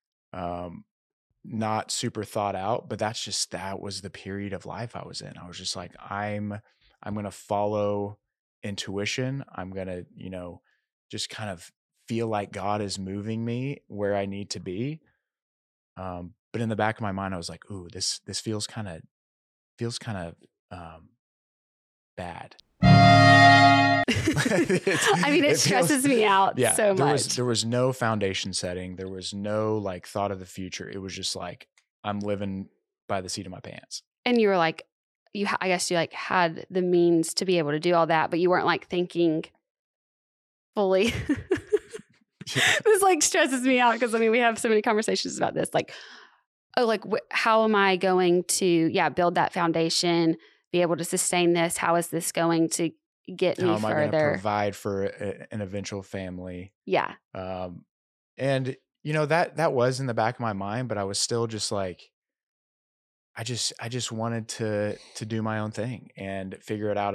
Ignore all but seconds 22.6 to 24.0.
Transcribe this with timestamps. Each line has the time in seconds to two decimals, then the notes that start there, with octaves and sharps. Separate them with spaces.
22.83 A2 D3 F#3 C#4 D#5 F5